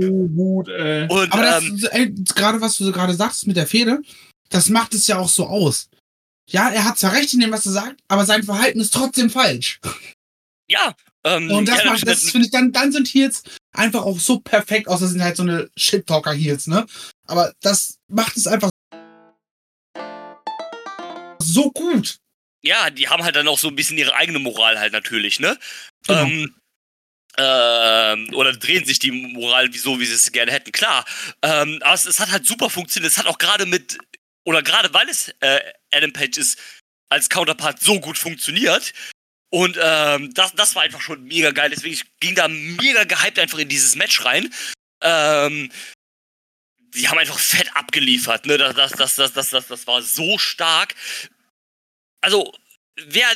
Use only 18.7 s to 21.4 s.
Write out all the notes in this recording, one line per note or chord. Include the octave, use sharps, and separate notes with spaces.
E3 A3
F3 A3 D4
A5
E5
A#4
G4
F3 C4 F4
E4
F4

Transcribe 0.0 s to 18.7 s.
gut, ey. Und Aber das, ähm, ey, gerade was du gerade sagst mit der Fehde, das macht es ja auch so aus. Ja, er hat zwar recht in dem, was er sagt, aber sein Verhalten ist trotzdem falsch. ja. Ähm, Und das ja, macht, das finde ich dann, dann sind Heels einfach auch so perfekt aus. Das sind halt so eine Shit-Talker-Heels, ne? Aber das macht es einfach